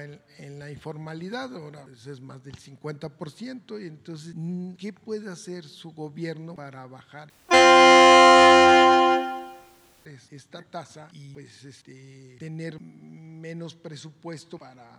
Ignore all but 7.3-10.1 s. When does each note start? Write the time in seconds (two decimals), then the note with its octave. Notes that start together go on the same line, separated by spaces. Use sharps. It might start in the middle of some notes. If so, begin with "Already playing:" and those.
7.52 C4 F4